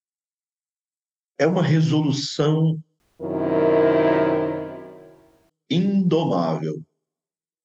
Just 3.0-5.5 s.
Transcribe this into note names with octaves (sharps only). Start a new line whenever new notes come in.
F#2 C3 D#3 E4 A#4